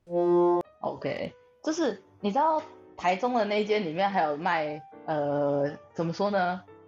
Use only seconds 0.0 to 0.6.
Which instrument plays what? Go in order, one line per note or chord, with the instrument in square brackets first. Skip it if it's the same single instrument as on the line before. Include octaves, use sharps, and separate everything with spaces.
[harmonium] F3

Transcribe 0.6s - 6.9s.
OK，就是你知道台中的那一间里面还有卖，呃，怎么说呢，